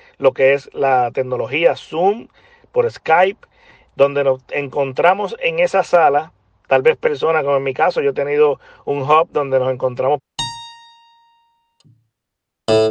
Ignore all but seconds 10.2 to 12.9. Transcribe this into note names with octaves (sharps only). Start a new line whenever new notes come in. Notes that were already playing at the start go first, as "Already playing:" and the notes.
A#5
A2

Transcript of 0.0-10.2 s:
lo que es la tecnología Zoom, por Skype, donde nos encontramos en esa sala tal vez personas, como en mi caso, yo he tenido un hub donde nos encontramos